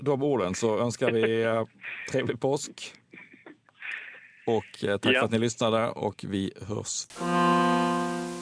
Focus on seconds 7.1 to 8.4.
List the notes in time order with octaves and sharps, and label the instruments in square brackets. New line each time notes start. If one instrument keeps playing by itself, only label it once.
[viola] F3 B3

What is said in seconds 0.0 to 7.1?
de orden så önskar vi eh, trevlig påsk. Och eh, tack Ja. för att ni lyssnade och vi hörs